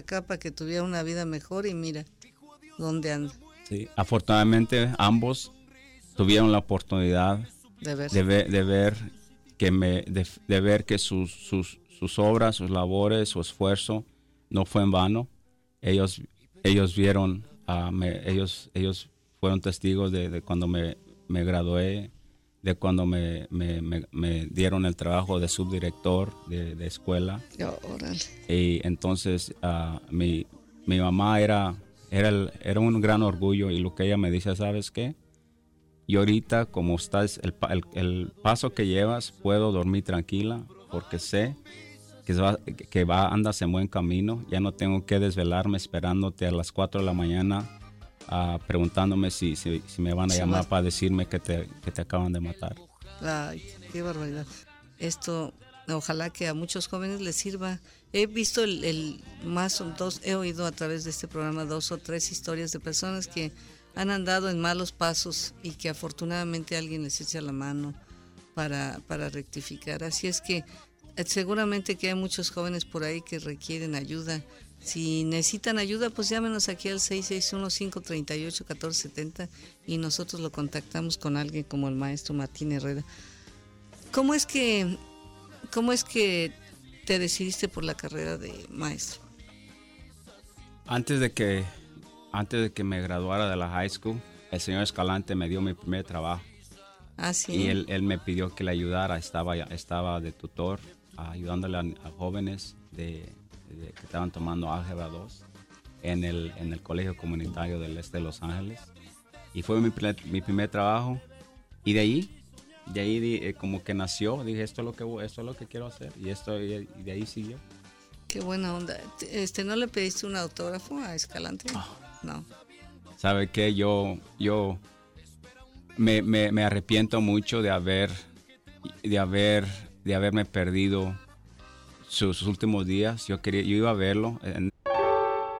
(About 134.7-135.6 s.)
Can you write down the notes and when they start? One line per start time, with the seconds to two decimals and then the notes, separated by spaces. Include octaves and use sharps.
134.86 C#5
134.90 G5
134.94 A5
134.99 G4
135.03 A4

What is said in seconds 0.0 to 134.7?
acá para que tuviera una vida mejor y mira dónde anda. Sí, afortunadamente ambos tuvieron la oportunidad de ver, de ver, que me de, ver que sus, sus, sus, obras, sus labores, su esfuerzo no fue en vano. Ellos ellos vieron, ellos ellos fueron testigos de, cuando me, me, gradué, de cuando me, me, dieron el trabajo de subdirector de, escuela. Y entonces uh, mi, mi mamá era era, era un gran orgullo y lo que ella me dice, ¿sabes qué? Y ahorita, como estás, el, el, paso que llevas, puedo dormir tranquila porque sé que va, que va, andas en buen camino. Ya no tengo que desvelarme esperándote a las 4 de la mañana uh, preguntándome si, si, me van a llamar para decirme que te, que te acaban de matar. Ay, qué barbaridad. Esto ojalá que a muchos jóvenes les sirva. He visto el, más dos, he oído a través de este programa dos o tres historias de personas que han andado en malos pasos y que afortunadamente alguien les echa la mano para, para rectificar. Así es que seguramente que hay muchos jóvenes por ahí que requieren ayuda. Si necesitan ayuda, pues llámenos aquí al 661-538-1470 y nosotros lo contactamos con alguien como el maestro Martín Herrera. ¿Cómo es que ¿Cómo es que te decidiste por la carrera de maestro? Antes de que, antes de que me graduara de la high school, el señor Escalante me dio mi primer trabajo. Ah, sí. Y él, me pidió que le ayudara. Estaba, estaba de tutor, ayudándole a, jóvenes de, que estaban tomando álgebra 2 en el, en el Colegio Comunitario del Este de Los Ángeles. Y fue mi, mi primer trabajo. Y de ahí de ahí eh, como que nació, dije esto es lo que esto es lo que quiero hacer y esto y, de ahí siguió. Qué buena onda. Este, ¿no le pediste un autógrafo a Escalante? Ah. No. ¿Sabe qué? Yo yo me, me, arrepiento mucho de haber de haber de haberme perdido sus, últimos días. Yo quería yo iba a verlo. En